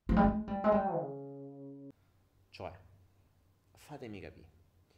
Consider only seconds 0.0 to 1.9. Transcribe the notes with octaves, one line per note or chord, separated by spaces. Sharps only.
F3
G3
G#3
G3
G#3
G3
C#3